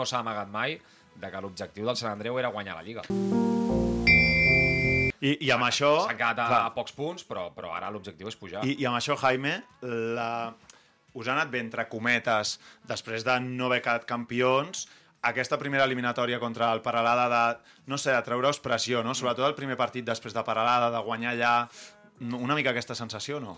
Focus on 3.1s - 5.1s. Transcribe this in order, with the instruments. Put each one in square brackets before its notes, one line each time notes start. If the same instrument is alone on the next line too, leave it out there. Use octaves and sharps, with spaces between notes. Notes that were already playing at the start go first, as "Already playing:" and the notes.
Already playing: [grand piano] A#2 G3
A#3
A#1
[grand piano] E2 [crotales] C7 D7
[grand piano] C3
F1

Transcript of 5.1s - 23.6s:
I, I amb això... S'han quedat a, clar, a pocs punts, però, però ara l'objectiu és pujar. I, I amb això, Jaime, la... us ha anat bé, entre cometes, després de no haver quedat campions, aquesta primera eliminatòria contra el Paralada de, no sé, de treure's pressió, no? Sobretot el primer partit després de Paralada, de guanyar allà, una mica aquesta sensació, no?